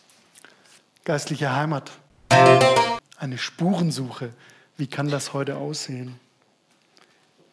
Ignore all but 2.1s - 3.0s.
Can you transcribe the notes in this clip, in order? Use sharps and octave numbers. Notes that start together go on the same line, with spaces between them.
C3 F3 F4
F4
C4
A#3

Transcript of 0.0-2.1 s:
Geistliche Heimat,